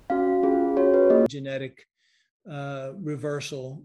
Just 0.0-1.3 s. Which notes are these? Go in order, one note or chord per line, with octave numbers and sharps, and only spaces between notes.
C#4 F#4 F5
C#4 F4 G#4
C#4 F#4 C#5
B4
A#3 F4 G#4 D#5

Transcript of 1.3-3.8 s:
genetic uh, reversal,